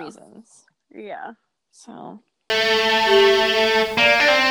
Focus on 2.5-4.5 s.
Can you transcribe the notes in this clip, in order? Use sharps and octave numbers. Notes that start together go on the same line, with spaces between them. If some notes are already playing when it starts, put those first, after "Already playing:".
Already playing: A3 A4
G4
A4
A#3 D5
D4 D5
C4